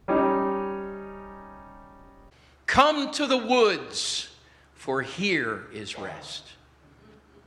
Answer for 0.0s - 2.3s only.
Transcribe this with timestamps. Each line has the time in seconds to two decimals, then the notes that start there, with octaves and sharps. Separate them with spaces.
0.08 G3 C#4 D#4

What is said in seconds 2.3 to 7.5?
Come to the woods, for here is rest.